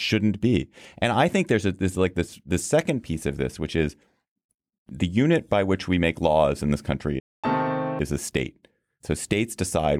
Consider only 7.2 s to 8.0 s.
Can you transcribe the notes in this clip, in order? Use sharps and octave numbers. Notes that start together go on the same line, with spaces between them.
C3 D#3 A3 C4 A5